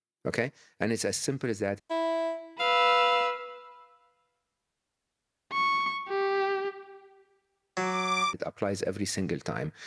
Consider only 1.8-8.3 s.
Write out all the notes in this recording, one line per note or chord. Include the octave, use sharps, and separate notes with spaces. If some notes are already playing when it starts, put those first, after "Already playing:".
E4
B4 F5 E6
C#6
G4
F#3 D6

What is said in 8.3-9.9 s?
It applies every single time.